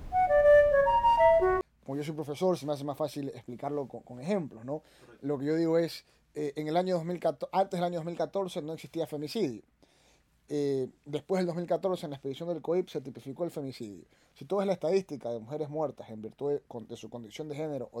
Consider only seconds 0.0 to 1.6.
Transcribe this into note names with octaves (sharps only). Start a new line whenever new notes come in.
F#5
D5
D5
C#5
A#5
A#5
E5
F#4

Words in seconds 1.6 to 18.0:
como yo soy profesor, se me hace más fácil explicarlo con, ejemplos, ¿no? Lo que yo digo es, eh, en el año 2014, antes del año 2014 no existía femicidio. Eh, después del 2014, en la expedición del COIP, se tipificó el femicidio. Si ves la estadística de mujeres muertas en virtud de, su condición de género o